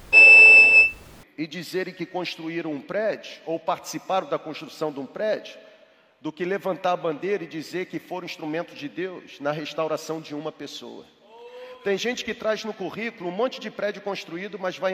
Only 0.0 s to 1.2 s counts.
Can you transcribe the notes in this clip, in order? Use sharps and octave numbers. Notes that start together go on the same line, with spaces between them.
E7